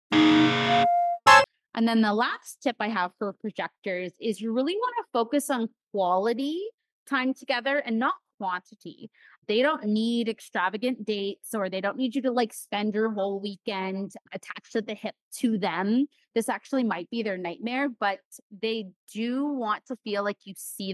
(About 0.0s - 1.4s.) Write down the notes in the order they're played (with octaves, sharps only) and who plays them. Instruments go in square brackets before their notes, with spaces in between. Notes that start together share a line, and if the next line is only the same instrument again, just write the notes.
[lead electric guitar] A#3 G#4 [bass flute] D#4
[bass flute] F5
[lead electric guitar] B1 C5 [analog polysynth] C#5 C6 E7 [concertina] G#5 A5 E6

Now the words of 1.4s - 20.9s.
And then the last tip I have for projectors is you really want to focus on quality time together and not quantity. They don't need extravagant dates or they don't need you to like spend your whole weekend attached to the hip to them. This actually might be their nightmare, but they do want to feel like you see